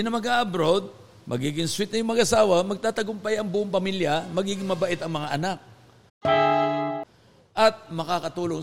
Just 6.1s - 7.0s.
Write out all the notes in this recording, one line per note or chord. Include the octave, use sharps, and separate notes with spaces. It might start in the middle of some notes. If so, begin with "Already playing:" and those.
D3 G#4 E5 G5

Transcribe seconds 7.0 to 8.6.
At makakatulong